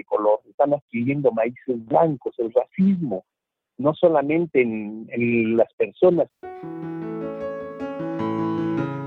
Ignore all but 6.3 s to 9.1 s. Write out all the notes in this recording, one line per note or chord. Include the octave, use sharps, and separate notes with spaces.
F#4
E3
E3
A3
C#4
C#5
C#5
C#4
E3
A2
E3
E3
C#3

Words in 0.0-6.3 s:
color, están adquiriendo maíces blancos, el racismo, no solamente en, las personas,